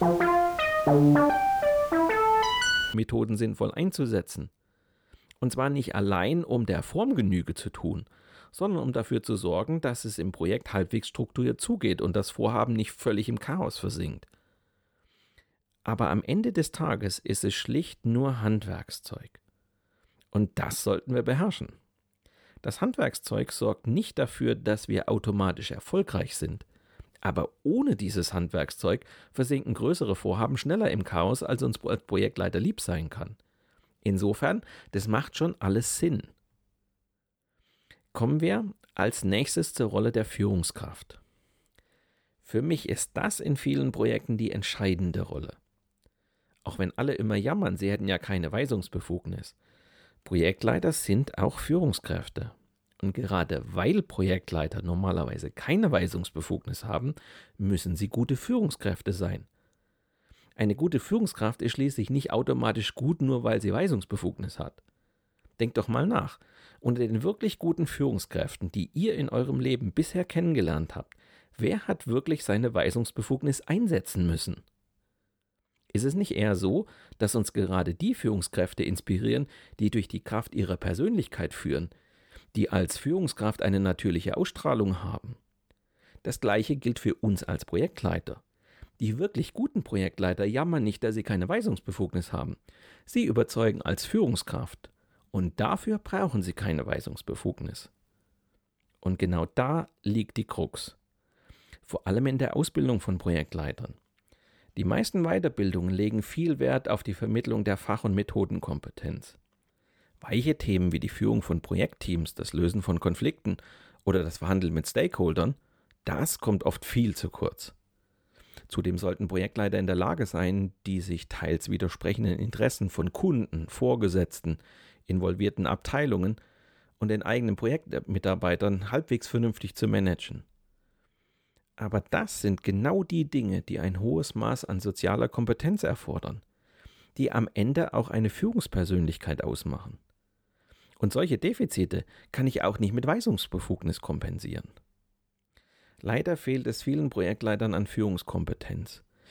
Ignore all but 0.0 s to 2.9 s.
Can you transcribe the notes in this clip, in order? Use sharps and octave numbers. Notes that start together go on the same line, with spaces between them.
F3
F4
D#5
D3
D4
G5
D5
E4
A4
B5
F#6